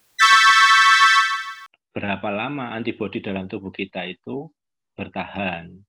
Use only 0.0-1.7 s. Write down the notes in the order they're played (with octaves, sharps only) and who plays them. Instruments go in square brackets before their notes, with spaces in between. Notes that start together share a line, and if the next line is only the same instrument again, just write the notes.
[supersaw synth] C#6 E6 G6 A6 B6